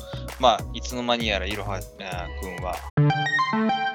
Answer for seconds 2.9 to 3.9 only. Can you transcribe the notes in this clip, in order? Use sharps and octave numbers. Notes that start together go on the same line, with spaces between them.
D3
G5
A#6
C6
A3
G5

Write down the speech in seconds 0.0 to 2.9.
まあ、いつの間にやらいろは君は